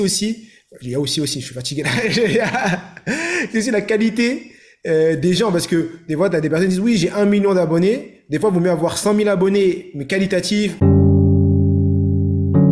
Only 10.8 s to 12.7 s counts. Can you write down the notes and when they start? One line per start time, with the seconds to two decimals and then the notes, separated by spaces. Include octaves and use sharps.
10.81 F#2 D3 G3 C#4 G4
12.54 D3 F#3 C#4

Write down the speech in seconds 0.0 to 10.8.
aussi, il y a aussi aussi, je suis fatigué là. c'est aussi la qualité euh, des gens parce que des fois t'as des personnes qui disent oui j'ai un million d'abonnés. Des fois il vaut mieux avoir 100 000 abonnés mais qualitatifs